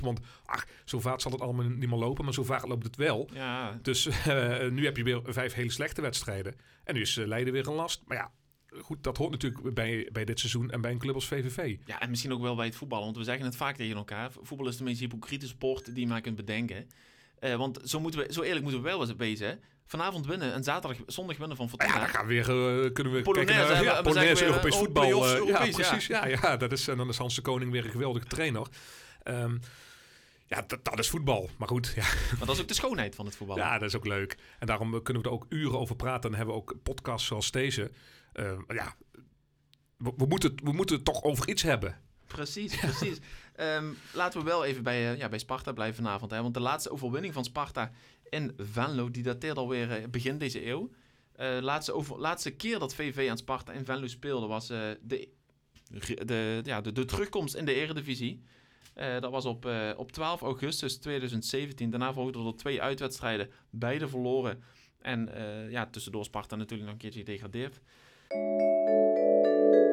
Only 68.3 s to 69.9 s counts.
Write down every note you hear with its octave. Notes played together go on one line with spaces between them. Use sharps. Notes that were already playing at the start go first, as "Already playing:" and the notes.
G#3 D4 F#4 C#5 E5
C#5 E5
G#3 D4 F#4 A4 C#5
B4 D5
G#3 D4 F#4 A4 C#5
G#4 B4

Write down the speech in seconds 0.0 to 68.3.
Want ach, zo vaak zal het allemaal niet meer lopen, maar zo vaak loopt het wel. ja, Dus eh, nu heb je weer vijf hele slechte wedstrijden. En nu is eh, Leiden weer een last. Maar ja, goed, dat hoort natuurlijk bij, bij dit seizoen en bij een club als VVV. ja, en misschien ook wel bij het voetballen. Want we zeggen het vaak tegen elkaar. Voetbal is de meest hypocriete sport die je maar kunt bedenken. Eh, want zo, moeten we, zo eerlijk moeten we wel eens wezen. hè. Vanavond winnen en zaterdag, zondag winnen van Fortuna. Ja, dan gaan we weer, eh, kunnen we Polonaise kijken naar ja, we Polonaise weer, Europees oh, voetbal. eh, Europees, ja, precies. Ja. Ja, dat is, en dan is Hans de Koning weer een geweldige trainer. Ehm, ja, dat, dat is voetbal. Maar goed, ja, Maar dat is ook de schoonheid van het voetbal. ja, dat is ook leuk. En daarom eh, kunnen we er ook uren over praten. En hebben we ook podcasts zoals deze. Ehm, ja, we, we, moeten, we moeten het toch over iets hebben. Precies, precies. Ehm, laten we wel even bij, eh, ja, bij Sparta blijven vanavond. Hè? Want de laatste overwinning van Sparta in Venlo, die dateert alweer eh, begin deze eeuw. Eh, laatste, over, laatste keer dat VV aan Sparta in Venlo speelde was de, de, ja, de, de terugkomst in de eredivisie. Dat was op, op 12 augustus 2017. Daarna volgden er twee uitwedstrijden, beide verloren. En ja, tussendoor Sparta natuurlijk nog een keertje gedegradeerd.